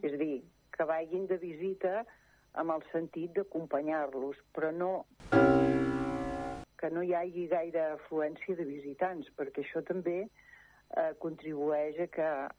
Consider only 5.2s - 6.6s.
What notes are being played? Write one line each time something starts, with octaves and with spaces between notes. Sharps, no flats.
C2 C#4 E4 G4 C#5 F6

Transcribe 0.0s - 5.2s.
És a dir, que vagin de visita amb el sentit d'acompanyar-los, però no,